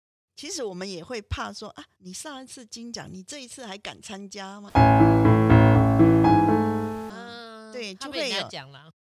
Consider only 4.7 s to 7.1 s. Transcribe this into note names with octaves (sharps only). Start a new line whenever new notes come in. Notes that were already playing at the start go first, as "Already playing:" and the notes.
A1 G#5
E3
A2
A1
A1
E3
G#2 G#5
A3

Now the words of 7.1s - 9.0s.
嗯、对，就会有奖了。